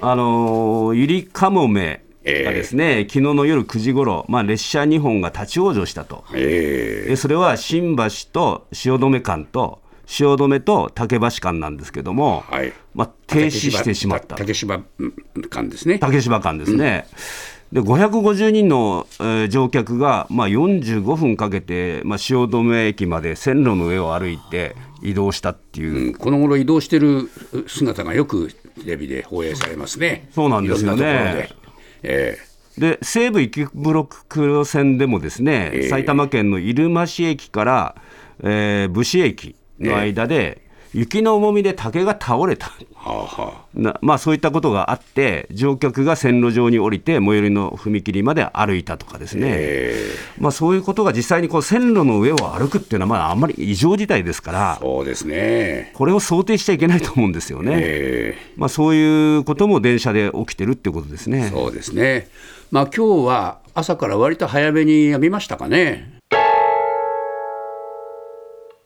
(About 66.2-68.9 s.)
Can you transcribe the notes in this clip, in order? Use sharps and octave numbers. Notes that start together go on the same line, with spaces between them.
A4 A#4 C#5 E5 G#5 A5